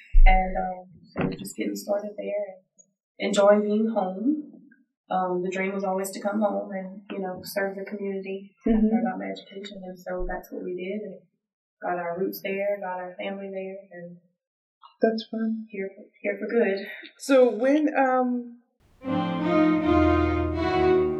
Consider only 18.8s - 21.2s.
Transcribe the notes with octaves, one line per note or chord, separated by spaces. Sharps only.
A2 F3 C4 D4
D#4 F4
E2 B2 D#4 F4
D#2 D#3 E4 F#4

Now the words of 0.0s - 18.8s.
and um, so we're just getting started there and enjoying being home. Um, the dream was always to come home and you know serve the community mm-hmm. I my education, and so that's what we did. And got our roots there, got our family there, and that's fun. Here, here for good. So when um,